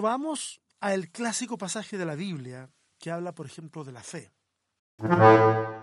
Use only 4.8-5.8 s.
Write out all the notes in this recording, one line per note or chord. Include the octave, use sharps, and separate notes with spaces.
A2
F3
A2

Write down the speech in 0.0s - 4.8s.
vamos al clásico pasaje de la Biblia que habla, por ejemplo, de la fe,